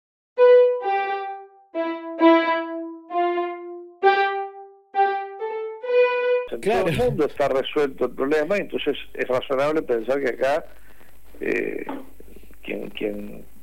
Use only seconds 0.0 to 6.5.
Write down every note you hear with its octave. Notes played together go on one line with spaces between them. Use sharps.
B4
G4
E4
E4
F4
G4
G4
A4
B4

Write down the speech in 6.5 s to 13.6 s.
En todo el mundo está resuelto el problema, entonces es razonable pensar que acá eh, quien, quien